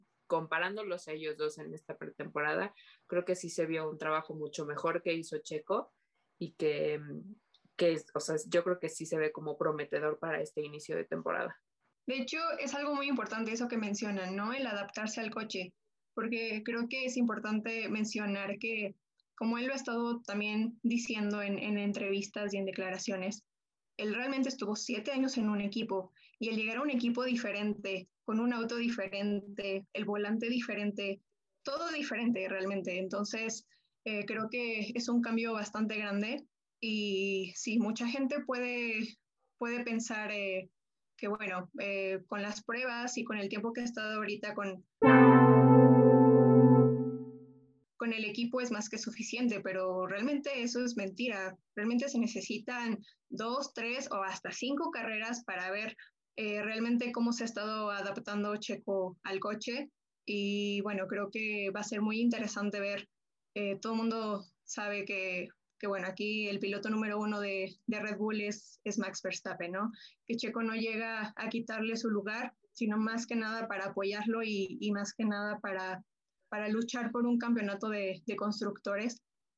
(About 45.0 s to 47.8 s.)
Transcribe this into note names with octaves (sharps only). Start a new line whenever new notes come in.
C3 B3 C4 A4